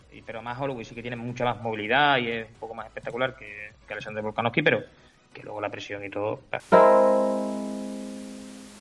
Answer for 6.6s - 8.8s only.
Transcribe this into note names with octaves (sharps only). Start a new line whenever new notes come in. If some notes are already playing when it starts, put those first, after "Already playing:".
G#3 C4 E4 A#4